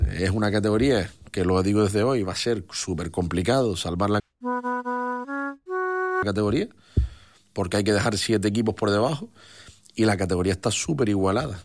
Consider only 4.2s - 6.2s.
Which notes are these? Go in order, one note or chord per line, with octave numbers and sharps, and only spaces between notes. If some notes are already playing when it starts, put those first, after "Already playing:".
B3
B3
B3
C#4
F#4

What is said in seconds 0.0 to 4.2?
Es una categoría que lo digo desde hoy, va a ser súper complicado salvar la